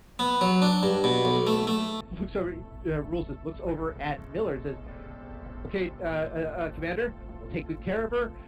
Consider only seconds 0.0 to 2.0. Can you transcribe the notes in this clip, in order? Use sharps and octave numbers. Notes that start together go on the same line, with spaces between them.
B3
F#3
D4
G2
B2
B1
A3
A3